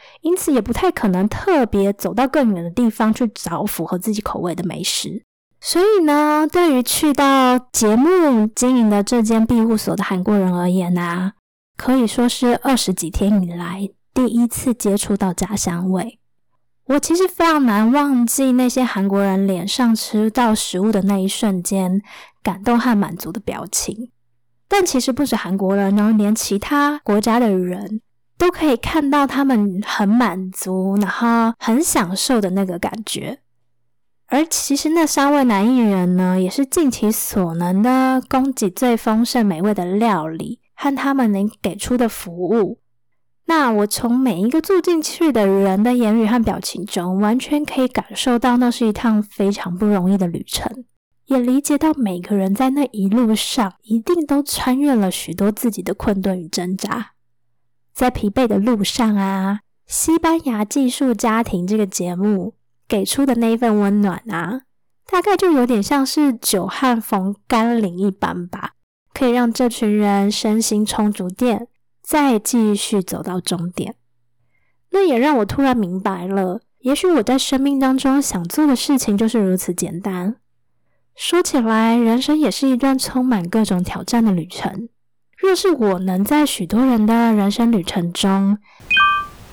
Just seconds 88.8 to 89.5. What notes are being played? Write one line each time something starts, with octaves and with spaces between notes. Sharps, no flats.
D6 G6 D#7 G7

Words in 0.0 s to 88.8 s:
因此也不太可能特别走到更远的地方去找符合自己口味的美食。所以呢，对于去到节目经营的这间庇护所的韩国人而言呢，可以说是二十几天以来第一次接触到家乡味。我其实非常难忘记那些韩国人脸上吃到食物的那一瞬间感动和满足的表情。但其实不止韩国人，然后连其他国家的人都可以看到他们很满足，然后很享受的那个感觉。而其实那三位男艺人呢，也是尽其所能的供给最丰盛美味的料理和他们能给出的服务。那我从每一个住进去的人的言语和表情中，完全可以感受到那是一趟非常不容易的旅程，也理解到每个人在那一路上一定都穿越了许多自己的困顿与挣扎。在疲惫的路上啊，西班牙寄宿家庭这个节目。给出的那一份温暖啊，大概就有点像是久旱逢甘霖一般吧，可以让这群人身心充足电，再继续走到终点。那也让我突然明白了，也许我在生命当中想做的事情就是如此简单。说起来，人生也是一段充满各种挑战的旅程。若是我能在许多人的人生旅程中，